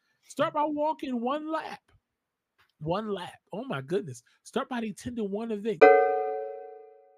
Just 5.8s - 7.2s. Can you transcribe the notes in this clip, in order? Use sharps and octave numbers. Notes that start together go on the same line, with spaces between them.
A4 A#4 C#5 F#5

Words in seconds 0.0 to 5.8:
Start by walking one lap one lap. Oh my goodness. Start by attending one event.